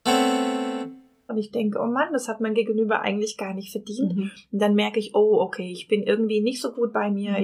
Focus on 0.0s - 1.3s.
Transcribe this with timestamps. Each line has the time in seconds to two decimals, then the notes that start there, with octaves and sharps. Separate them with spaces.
0.06 A3 B3 C4 C#5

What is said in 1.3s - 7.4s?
Und ich denke, oh Mann, das hat mein Gegenüber eigentlich gar nicht verdient. Mhm. Und dann merke ich, oh, okay, ich bin irgendwie nicht so gut bei mir, Mhm.